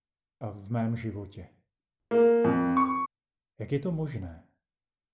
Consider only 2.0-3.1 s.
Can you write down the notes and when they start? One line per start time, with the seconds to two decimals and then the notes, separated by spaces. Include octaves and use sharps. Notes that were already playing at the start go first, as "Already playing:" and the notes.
2.11 A#3
2.44 F2
2.77 C#6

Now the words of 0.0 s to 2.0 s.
v mém životě.